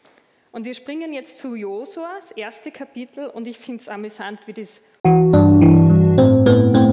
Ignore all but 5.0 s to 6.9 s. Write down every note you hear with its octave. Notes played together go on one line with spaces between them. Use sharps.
E3 F#4
G2 D4
E3
G2
A2 C4
A2 B3
A2 C4